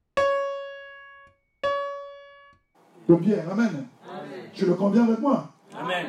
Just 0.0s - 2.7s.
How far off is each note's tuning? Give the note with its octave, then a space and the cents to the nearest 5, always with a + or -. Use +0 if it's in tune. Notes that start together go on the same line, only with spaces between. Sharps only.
C#5 +5
C#5 +30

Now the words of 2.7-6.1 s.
de pierre. Amen. Tu le conviens avec moi Amen.